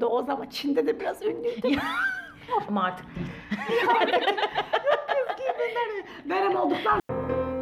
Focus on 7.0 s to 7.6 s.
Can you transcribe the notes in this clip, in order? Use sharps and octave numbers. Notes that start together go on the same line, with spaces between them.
E1 C4
E1
C4